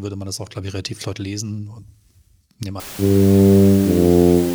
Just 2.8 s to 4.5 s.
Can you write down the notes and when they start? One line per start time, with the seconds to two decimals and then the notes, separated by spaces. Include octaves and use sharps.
3.00 G2
3.86 F2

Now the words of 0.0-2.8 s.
würde man das auch, glaube ich, relativ laut lesen. Und nehme